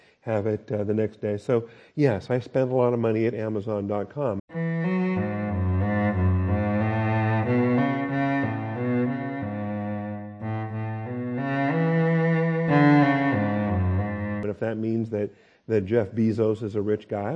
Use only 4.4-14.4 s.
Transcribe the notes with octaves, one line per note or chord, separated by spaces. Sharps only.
E3
F#3
G#2
F#2
G#2
F#2
G#2
A2
B2
C#3
C#3
A2
B2
C#3
G#2
A2
A2
B2
C#3
E3
D3
C#3
G#2
F#2
G#2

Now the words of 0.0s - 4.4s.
have it uh, the next day. So yes, I spend a lot of money at Amazon.com.